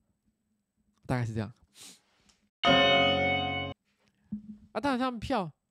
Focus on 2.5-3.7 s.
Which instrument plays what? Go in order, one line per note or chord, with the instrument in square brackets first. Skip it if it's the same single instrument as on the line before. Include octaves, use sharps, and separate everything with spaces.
[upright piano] F#1 C4 D#6 [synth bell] C#5 F5 [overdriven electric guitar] F#5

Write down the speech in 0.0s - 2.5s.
大概是这样。